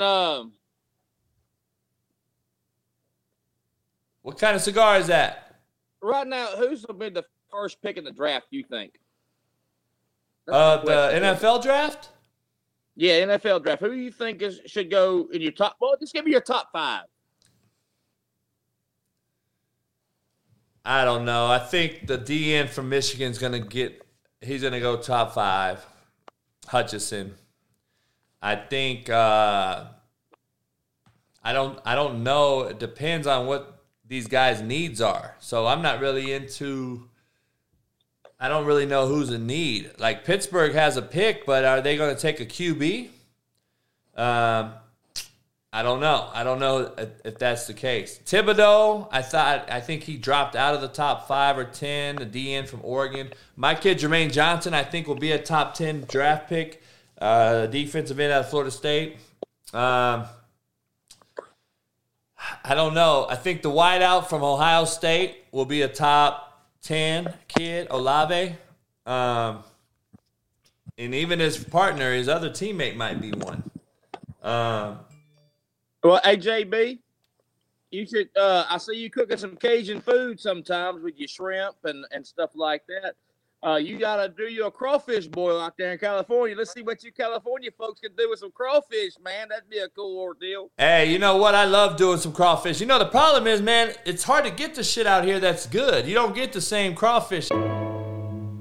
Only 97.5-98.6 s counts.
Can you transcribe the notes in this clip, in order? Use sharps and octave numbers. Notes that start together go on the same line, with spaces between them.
G#2 E4 A4 C#5